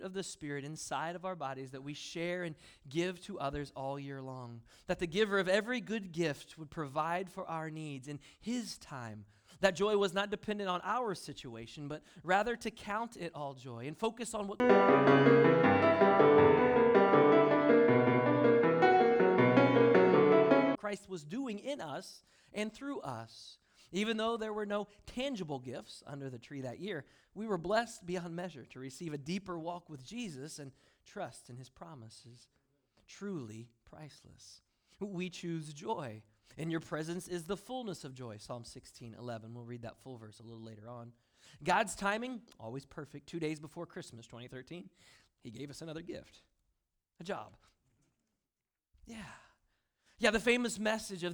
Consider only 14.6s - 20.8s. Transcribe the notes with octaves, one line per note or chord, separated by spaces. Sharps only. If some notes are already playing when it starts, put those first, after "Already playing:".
Already playing: B3
G3
C#3
C#3
A#3
E3
G2
E4
G3
D3
E2
B3
A#3
G3
D3
E4
D4
A#3
B2
B2
D4
A#3
E3
F#4
A#3
F#3
B2
C#4
A#3
F#3
D3
E4
C#4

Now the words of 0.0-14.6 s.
of the Spirit inside of our bodies that we share and give to others all year long. That the giver of every good gift would provide for our needs in His time. That joy was not dependent on our situation, but rather to count it all joy and focus on what